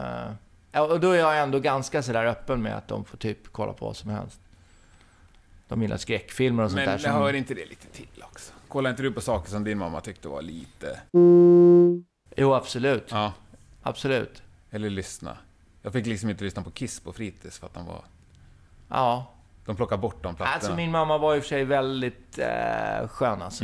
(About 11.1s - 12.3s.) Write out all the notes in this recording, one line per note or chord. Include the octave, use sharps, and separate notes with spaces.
F3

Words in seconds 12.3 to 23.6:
Jo, absolut. Ja. Absolut. Eller lyssna. Jag fick liksom inte lyssna på Kiss på fritids för att de var... Ja. De plockade bort de plattorna. Alltså min mamma var i och för sig väldigt eh, skön alltså.